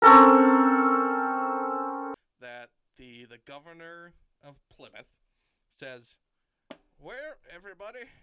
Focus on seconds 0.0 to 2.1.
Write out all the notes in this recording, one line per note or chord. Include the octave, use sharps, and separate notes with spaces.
C4 C#4 A4 A#4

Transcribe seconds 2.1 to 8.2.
that the the governor of Plymouth says, "Where everybody?"